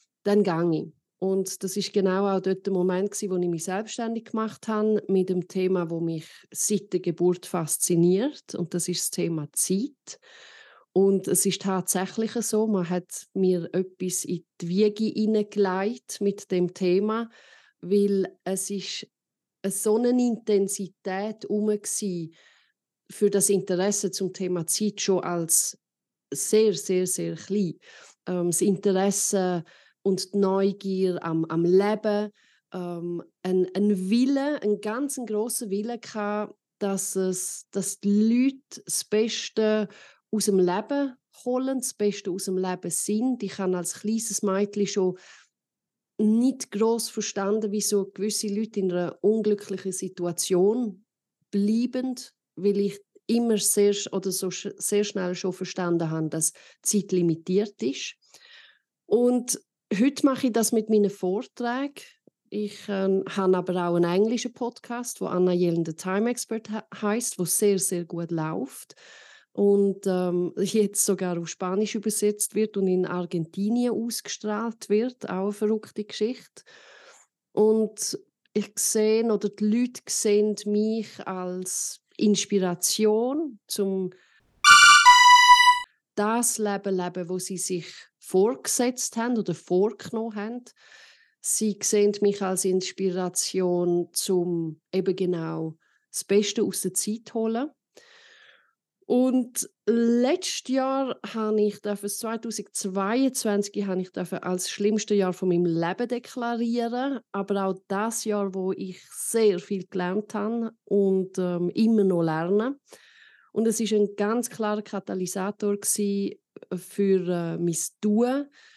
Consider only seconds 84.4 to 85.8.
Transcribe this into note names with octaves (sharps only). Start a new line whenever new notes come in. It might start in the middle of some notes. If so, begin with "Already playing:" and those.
D6 F6 F#6
B5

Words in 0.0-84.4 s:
dann gehe ich. Und das ist genau auch dort der Moment, wo ich mich selbstständig gemacht habe mit dem Thema, wo mich seit der Geburt fasziniert. Und das ist das Thema Zeit. Und es ist tatsächlich so, man hat mir etwas in die Wiege hineingelegt mit dem Thema, weil es ist so eine Intensität herum für das Interesse zum Thema Zeit schon als sehr, sehr, sehr klein. Ähm, das Interesse und die Neugier am, am Leben, ähm, ein, ein Wille, ein ganz großer Wille gehabt, dass, es, dass die Leute das Beste aus dem Leben holen, das Beste aus dem Leben sind. Ich habe als kleines Mädchen schon nicht groß verstanden, wieso gewisse Leute in einer unglücklichen Situation bleiben, weil ich immer sehr oder so sehr schnell schon verstanden habe, dass Zeit limitiert ist. Und heute mache ich das mit meinen Vorträgen. Ich äh, habe aber auch einen englischen Podcast, wo Anna Yellen the Time Expert heißt, wo sehr sehr gut läuft und ähm, jetzt sogar auf Spanisch übersetzt wird und in Argentinien ausgestrahlt wird. Auch eine verrückte Geschichte. Und ich sehe, oder die Leute sehen mich als Inspiration zum